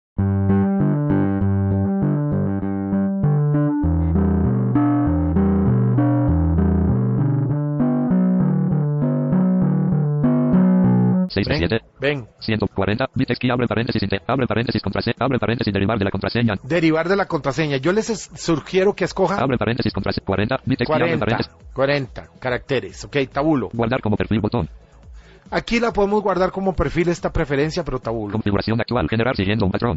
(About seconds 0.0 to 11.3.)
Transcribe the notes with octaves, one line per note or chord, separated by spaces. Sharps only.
G2
G3
D3
G2
G2
G3
D3
G2
G2
G3
D3
D4
E2
G3
B2
D4
E2
G3
B2
D4
E2
G3
B2
D3
D3
B3
F#3
D3
D3
B3
F#3
D3
D3
B3
F#3
B2